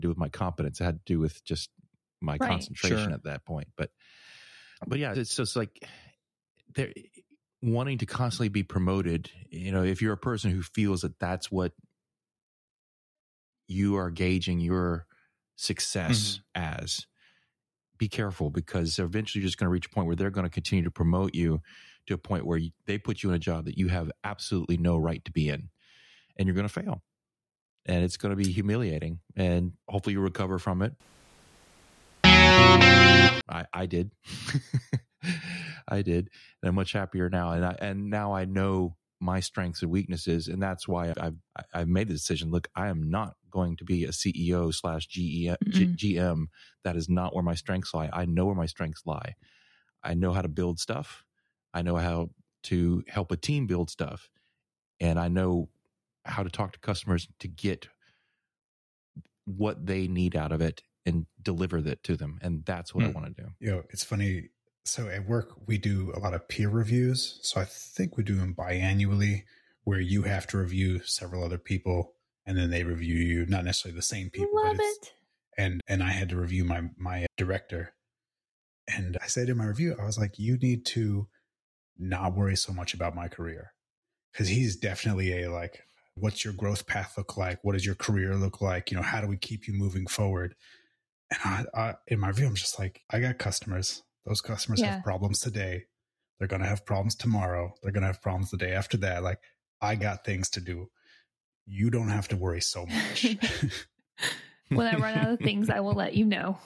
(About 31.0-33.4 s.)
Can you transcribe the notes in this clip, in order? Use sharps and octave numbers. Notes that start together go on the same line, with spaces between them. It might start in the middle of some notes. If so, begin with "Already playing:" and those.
D#2 F#3 G#5
F#2 B2 F4
C4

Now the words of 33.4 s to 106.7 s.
I, I did. I did and i'm much happier now and I, and now i know my strengths and weaknesses and that's why i've i've made the decision look i am not going to be a ceo slash Mm-mm. gm that is not where my strengths lie. I know where my strengths lie I know how to build stuff. I know how to help a team build stuff. And I know how to talk to customers to get what they need out of it and deliver that to them. And that's what I Hmm. want to do. You know, it's funny. So at work, we do a lot of peer reviews. So I think we do them biannually, where you have to review several other people, and then they review you. Not necessarily the same people, Love but it's, it. and and I had to review my my director, and I said in my review, I was like, you need to not worry so much about my career, because he's definitely a like, what's your growth path look like? What does your career look like? You know, how do we keep you moving forward? And I, I in my review, I'm just like, I got customers. Those customers Yeah. have problems today. They're going to have problems tomorrow. They're going to have problems the day after that. Like, I got things to do. You don't have to worry so much. When I run out of things, I will let you know.